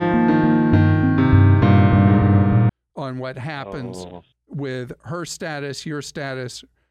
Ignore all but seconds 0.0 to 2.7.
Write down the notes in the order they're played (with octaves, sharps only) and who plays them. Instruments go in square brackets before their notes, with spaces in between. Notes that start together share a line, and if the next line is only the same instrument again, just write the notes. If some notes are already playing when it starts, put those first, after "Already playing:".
Already playing: [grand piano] G#2 D#3 F3
[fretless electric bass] A#3
[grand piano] D#3
[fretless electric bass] A#3
[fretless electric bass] G2 [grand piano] D#3
[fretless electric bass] C4
[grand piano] C3
[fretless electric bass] G2
[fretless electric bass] G2 [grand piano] A#2
[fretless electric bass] G2
[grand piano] G#2
[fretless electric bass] G2
A#2